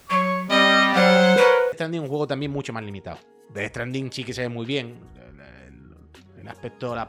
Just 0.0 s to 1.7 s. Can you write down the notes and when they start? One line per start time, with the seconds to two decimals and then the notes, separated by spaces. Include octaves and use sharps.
0.10 F#3 C#5 C#6
0.50 G3 C4 D#5
0.94 F#3 C5 F#5
1.37 A#4 B4 C#5 B5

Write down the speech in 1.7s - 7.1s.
Stranding es un juego también mucho más limitado. Dead Stranding sí que se ve muy bien. El, aspecto, la